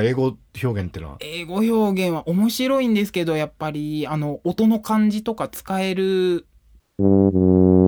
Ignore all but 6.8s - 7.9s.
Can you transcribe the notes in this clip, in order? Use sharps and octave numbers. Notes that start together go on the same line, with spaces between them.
G2
F#2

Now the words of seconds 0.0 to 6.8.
英語表現っていうのは。英語表現は面白いんですけどやっぱりあの音の感じとか使える